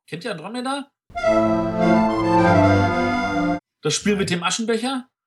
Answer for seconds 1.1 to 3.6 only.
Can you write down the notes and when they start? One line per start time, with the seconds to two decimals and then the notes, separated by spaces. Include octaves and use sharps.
1.16 F5
1.22 A2 E5
1.41 F3
1.61 A3
1.79 A2 F5
1.94 A5
1.99 A2
2.08 C6
2.18 F3 A5
2.37 G2 G5
2.44 F5
2.53 F3 E5
2.62 F5
2.74 B3
2.94 G2
3.13 G2
3.32 F3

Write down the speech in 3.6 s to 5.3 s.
Das Spiel Nein. mit dem Aschenbecher?